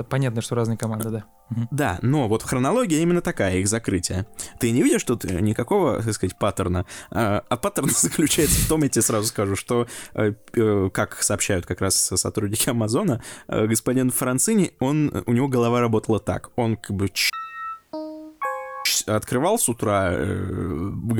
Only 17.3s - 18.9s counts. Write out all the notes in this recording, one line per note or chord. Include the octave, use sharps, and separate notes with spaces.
E6 A#6
D#4
C5 G#5 C#6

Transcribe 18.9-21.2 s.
открывал с утра э,